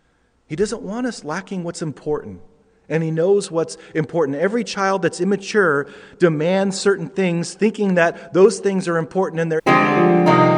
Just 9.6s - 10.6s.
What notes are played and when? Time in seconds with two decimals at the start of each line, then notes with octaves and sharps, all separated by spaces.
9.66 D3 F3 G#3 C4 G4
9.82 G3
9.97 F3
10.26 C3 D#3 A#3 D#4